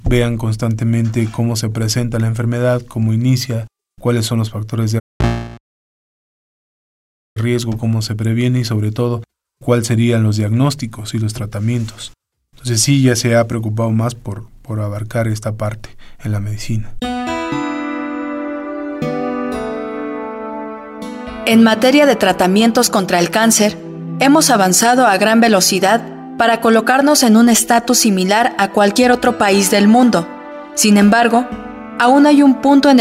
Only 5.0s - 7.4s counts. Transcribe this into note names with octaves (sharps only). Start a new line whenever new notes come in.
A#1 A#2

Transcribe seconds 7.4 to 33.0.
riesgo, cómo se previene y sobre todo cuáles serían los diagnósticos y los tratamientos. Entonces sí, ya se ha preocupado más por, por abarcar esta parte en la medicina. En materia de tratamientos contra el cáncer, hemos avanzado a gran velocidad para colocarnos en un estatus similar a cualquier otro país del mundo. Sin embargo, aún hay un punto en